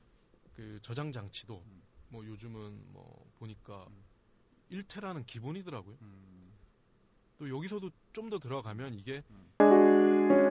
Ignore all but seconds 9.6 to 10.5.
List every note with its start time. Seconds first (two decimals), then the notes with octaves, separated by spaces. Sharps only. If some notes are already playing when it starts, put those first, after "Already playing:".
Already playing: G#3 D4 G#4
9.71 F#4
10.30 C#4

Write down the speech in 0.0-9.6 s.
그 저장 장치도 음. 뭐 요즘은 뭐 보니까 음. 1테라는 기본이더라고요. 음. 또 여기서도 좀 더 들어가면 이게 음.